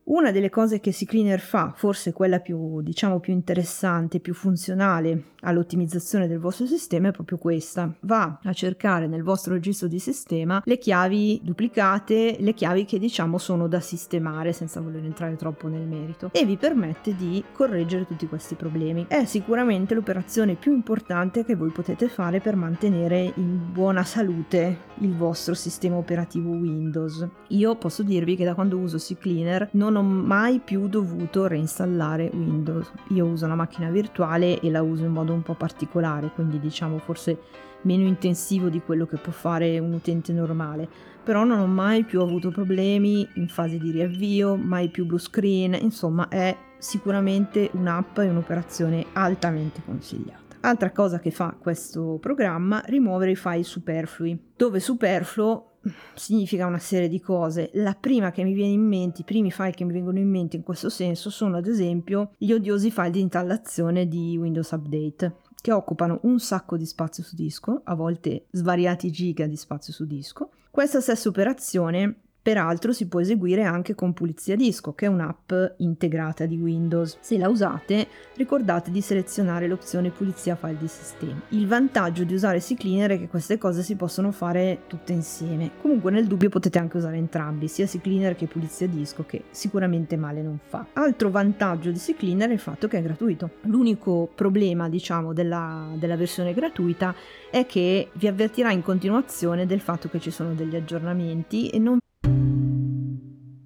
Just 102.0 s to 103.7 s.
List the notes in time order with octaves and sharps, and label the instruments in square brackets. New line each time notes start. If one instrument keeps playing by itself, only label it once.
[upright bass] C3 D4